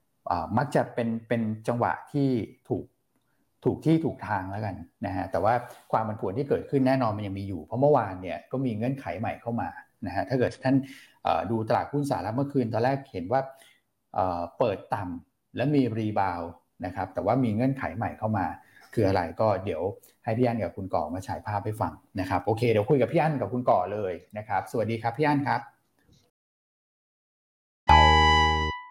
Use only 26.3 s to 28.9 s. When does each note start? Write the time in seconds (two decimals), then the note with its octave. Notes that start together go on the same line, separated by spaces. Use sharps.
27.89 D#2 G#5 A5 B5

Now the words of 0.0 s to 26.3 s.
มักจะเป็นเป็นจังหวะที่ถูกถูกที่ถูกทางแล้วกันนะฮะแต่ว่าความมันผวนที่เกิดขึ้นแน่นอนมันยังมีอยู่ เพราะเมื่อวานเนี่ยก็มีเงื่อนไขใหม่เข้ามานะฮะถ้าเกิดท่านดูตลาดหุ้นสหรัฐเมื่อคืนตอนแรกเห็นว่าเปิดต่ำและมีรีบาวนะครับแต่ว่ามีเงื่อนไขใหม่เข้ามาคืออะไรก็เดี๋ยวให้พี่อันกับคุณก่อมาฉายภาพให้ฟังนะครับโอเคเดี๋ยวคุยกับพี่อันกับคุณก่อเลยนะครับ สวัสดีครับพี่อันครับ